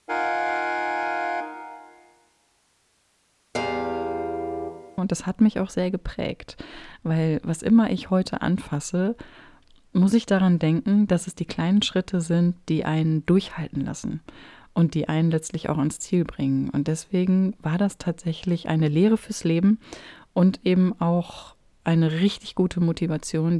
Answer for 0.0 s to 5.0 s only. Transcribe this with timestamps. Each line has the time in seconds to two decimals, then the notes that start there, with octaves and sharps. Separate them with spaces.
0.09 D#4 F4 A#4 F5 F#5 G#5
3.55 E2 G3 F5